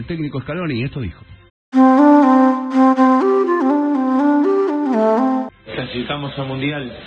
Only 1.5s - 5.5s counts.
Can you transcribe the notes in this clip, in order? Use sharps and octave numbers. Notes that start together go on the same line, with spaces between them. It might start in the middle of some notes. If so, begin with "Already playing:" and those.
C4
D4
C4
C4
C4
G4
F4
C4
D4
C4
D4
G4
D4
C4
A3
C4